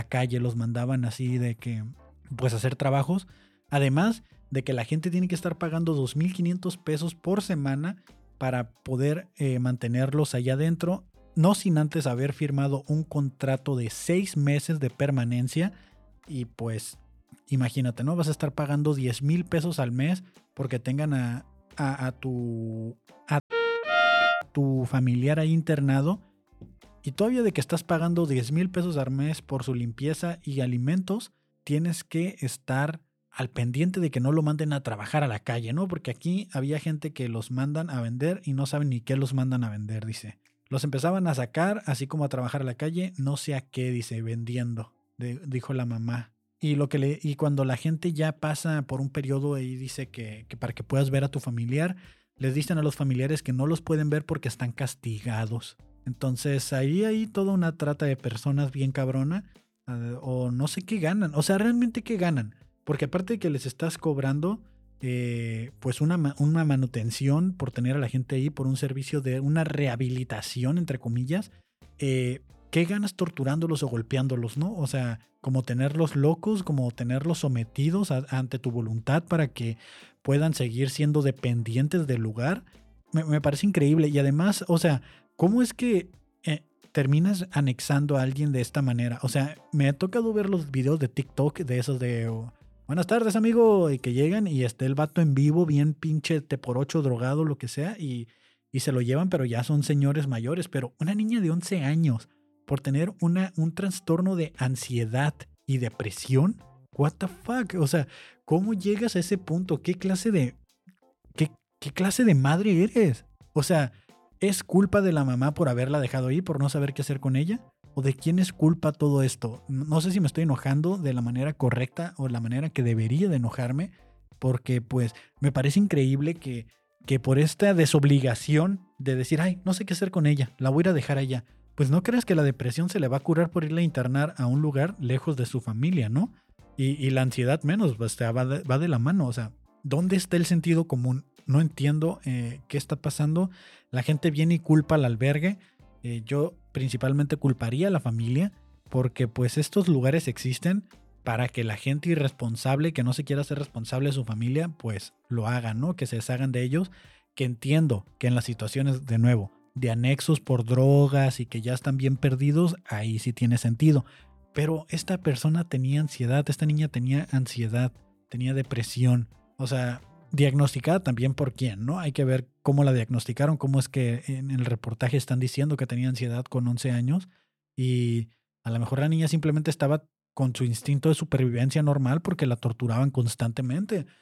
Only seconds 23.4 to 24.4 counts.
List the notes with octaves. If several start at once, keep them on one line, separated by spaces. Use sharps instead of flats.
A#4
D#5 F5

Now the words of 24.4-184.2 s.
familiar ahí internado. Y todavía de que estás pagando 10 mil pesos al mes por su limpieza y alimentos, tienes que estar al pendiente de que no lo manden a trabajar a la calle, ¿no? Porque aquí había gente que los mandan a vender y no saben ni qué los mandan a vender, dice. Los empezaban a sacar, así como a trabajar a la calle, no sé a qué, dice, vendiendo, dijo la mamá. Y, lo que le, y cuando la gente ya pasa por un periodo y dice que, que para que puedas ver a tu familiar, les dicen a los familiares que no los pueden ver porque están castigados. Entonces ahí hay toda una trata de personas bien cabrona, eh, o no sé qué ganan, o sea, realmente qué ganan porque aparte de que les estás cobrando, eh, pues una, una, manutención por tener a la gente ahí, por un servicio de una rehabilitación, entre comillas, eh, ¿qué ganas torturándolos o golpeándolos, no? O sea, como tenerlos locos, como tenerlos sometidos ante tu voluntad para que puedan seguir siendo dependientes del lugar. Me, parece increíble. Y además, o sea, ¿cómo es que eh, terminas anexando a alguien de esta manera? O sea, me ha tocado ver los videos de TikTok de esos de buenas tardes, amigo, y que llegan y esté el vato en vivo, bien pinche te por ocho, drogado, lo que sea, y, y se lo llevan, pero ya son señores mayores. Pero una niña de 11 años, por tener una, un trastorno de ansiedad y depresión, what the fuck? O sea, ¿cómo llegas a ese punto? ¿Qué clase de. qué, qué clase de madre eres? O sea, ¿es culpa de la mamá por haberla dejado ahí, por no saber qué hacer con ella? o de quién es culpa todo esto. No sé si me estoy enojando de la manera correcta o la manera que debería de enojarme, porque pues me parece increíble que, que por esta desobligación de decir, ay, no sé qué hacer con ella, la voy a dejar allá, pues no crees que la depresión se le va a curar por irle a internar a un lugar lejos de su familia, ¿no? Y, la ansiedad menos, pues, va, de, va de la mano, o sea, ¿dónde está el sentido común? No entiendo eh, qué está pasando. La gente viene y culpa al albergue. Eh, yo principalmente culparía a la familia porque pues estos lugares existen para que la gente irresponsable que no se quiera ser responsable de su familia pues lo hagan, ¿no? Que se deshagan de ellos, que entiendo que en las situaciones de nuevo de anexos por drogas y que ya están bien perdidos, ahí sí tiene sentido. Pero esta persona tenía ansiedad, esta niña tenía ansiedad, tenía depresión. O sea, diagnosticada también por quién, ¿no? Hay que ver cómo la diagnosticaron, cómo es que en el reportaje están diciendo que tenía ansiedad con 11 años y a lo mejor la niña simplemente estaba con su instinto de supervivencia normal porque la torturaban constantemente